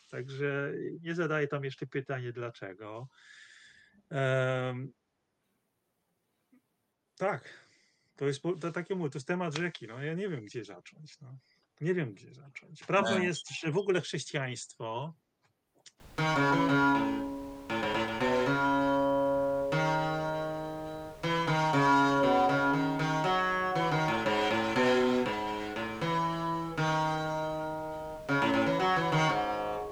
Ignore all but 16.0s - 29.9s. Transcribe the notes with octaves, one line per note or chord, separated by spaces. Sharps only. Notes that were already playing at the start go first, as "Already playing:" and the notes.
D#3
C#3
E3
C#3
A2
A2
G#2
A2
A2
B2
C#3
D#3
E3
D#3
C#3
B2
C#3
D#3
D#3
F#3
E3
D#3
A2
G#2
A2
B2
G#2
A2
E3
D#3
C#3
A2
A2
E3
F#3
E3
D#3
G#2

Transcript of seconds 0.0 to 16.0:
Także nie zadaję tam jeszcze pytanie, dlaczego. Um, tak, to jest, to, takie mówię, to jest temat rzeki, no ja nie wiem, gdzie zacząć, no. Nie wiem, gdzie zacząć. Prawdą no. jest, że w ogóle chrześcijaństwo